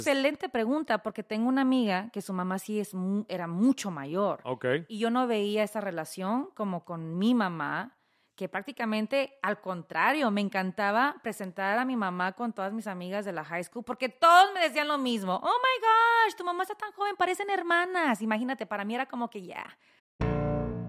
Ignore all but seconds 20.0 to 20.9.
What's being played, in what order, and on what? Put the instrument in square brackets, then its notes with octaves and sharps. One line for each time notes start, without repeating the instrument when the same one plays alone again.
[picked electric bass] A#1 [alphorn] D3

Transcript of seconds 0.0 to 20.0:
Excelente pregunta, porque tengo una amiga que su mamá sí es era mucho mayor. Ok. Y yo no veía esa relación como con mi mamá, que prácticamente al contrario, me encantaba presentar a mi mamá con todas mis amigas de la high school, porque todos me decían lo mismo. Oh my gosh, tu mamá está tan joven, parecen hermanas. Imagínate, para mí era como que ya,